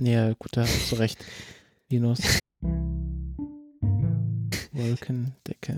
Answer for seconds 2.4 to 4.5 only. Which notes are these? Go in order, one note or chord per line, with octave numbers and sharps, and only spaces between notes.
C2 E3
D4
G2 A#3
A2 C#3 E3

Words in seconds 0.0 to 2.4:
Ja, gut, da hast du recht. Venus,